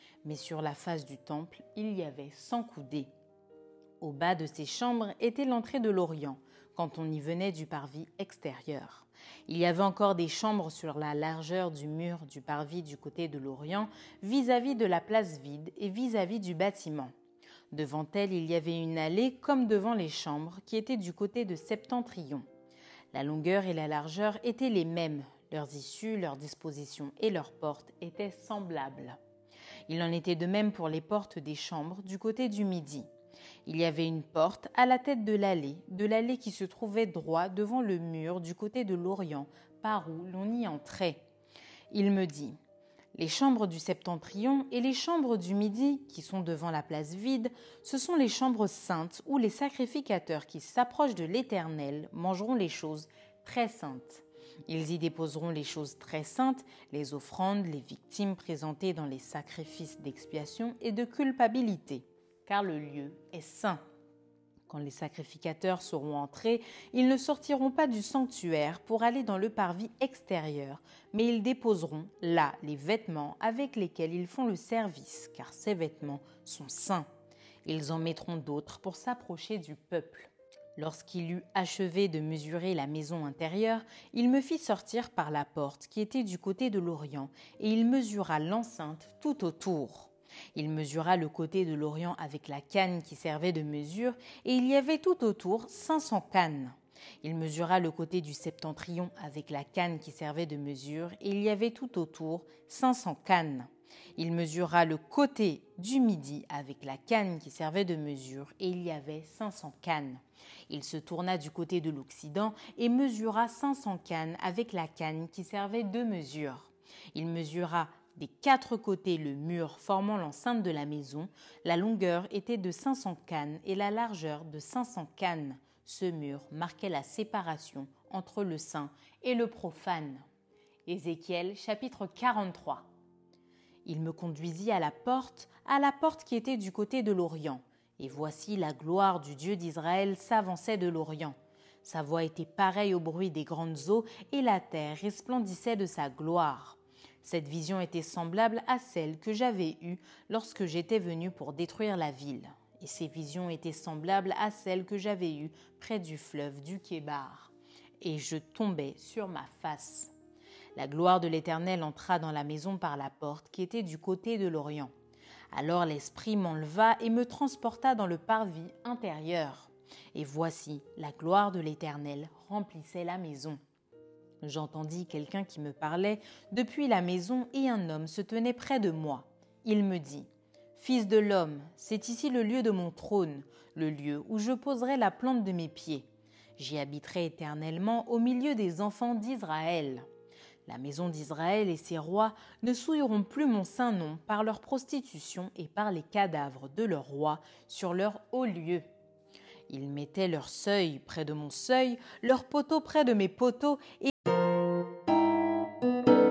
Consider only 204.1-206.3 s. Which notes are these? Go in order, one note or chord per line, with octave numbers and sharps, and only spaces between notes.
F3 A#4 C5
G#2 E4 G5 A#5
B3
G3 B3 C#4 D#4 A4 B4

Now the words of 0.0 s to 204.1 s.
Mais sur la face du temple, il y avait 100 coudées. Au bas de ces chambres était l'entrée de l'Orient, quand on y venait du parvis extérieur. Il y avait encore des chambres sur la largeur du mur du parvis du côté de l'Orient, vis-à-vis de la place vide et vis-à-vis du bâtiment. Devant elle, il y avait une allée comme devant les chambres qui étaient du côté de Septentrion. La longueur et la largeur étaient les mêmes, leurs issues, leurs dispositions et leurs portes étaient semblables. Il en était de même pour les portes des chambres du côté du midi. Il y avait une porte à la tête de l'allée, de l'allée qui se trouvait droit devant le mur du côté de l'Orient, par où l'on y entrait. Il me dit les chambres du septentrion et les chambres du midi, qui sont devant la place vide, ce sont les chambres saintes où les sacrificateurs qui s'approchent de l'Éternel mangeront les choses très saintes. Ils y déposeront les choses très saintes, les offrandes, les victimes présentées dans les sacrifices d'expiation et de culpabilité, car le lieu est saint. Quand les sacrificateurs seront entrés, ils ne sortiront pas du sanctuaire pour aller dans le parvis extérieur, mais ils déposeront là les vêtements avec lesquels ils font le service, car ces vêtements sont saints. Ils en mettront d'autres pour s'approcher du peuple. Lorsqu'il eut achevé de mesurer la maison intérieure, il me fit sortir par la porte qui était du côté de l'Orient, et il mesura l'enceinte tout autour. Il mesura le côté de l'Orient avec la canne qui servait de mesure, et il y avait tout autour 500 cannes. Il mesura le côté du septentrion avec la canne qui servait de mesure, et il y avait tout autour 500 cannes. Il mesura le côté du midi avec la canne qui servait de mesure, et il y avait 500 cannes. Il se tourna du côté de l'Occident et mesura 500 cannes avec la canne qui servait de mesure. Il mesura des quatre côtés le mur formant l'enceinte de la maison, la longueur était de 500 cannes et la largeur de 500 cannes. Ce mur marquait la séparation entre le saint et le profane. Ézéchiel chapitre 43. Il me conduisit à la porte, à la porte qui était du côté de l'Orient. Et voici la gloire du Dieu d'Israël s'avançait de l'Orient. Sa voix était pareille au bruit des grandes eaux, et la terre resplendissait de sa gloire. Cette vision était semblable à celle que j'avais eue lorsque j'étais venu pour détruire la ville. Et ces visions étaient semblables à celles que j'avais eues près du fleuve du Kébar. et je tombai sur ma face. La gloire de l'Éternel entra dans la maison par la porte qui était du côté de l'Orient. Alors l'Esprit m'enleva et me transporta dans le parvis intérieur. Et voici, la gloire de l'Éternel remplissait la maison. J'entendis quelqu'un qui me parlait depuis la maison et un homme se tenait près de moi. Il me dit, Fils de l'homme, c'est ici le lieu de mon trône, le lieu où je poserai la plante de mes pieds. J'y habiterai éternellement au milieu des enfants d'Israël. La maison d'Israël et ses rois ne souilleront plus mon saint nom par leur prostitution et par les cadavres de leurs rois sur leur haut lieu. Ils mettaient leur seuil près de mon seuil, leur poteau près de mes poteaux, et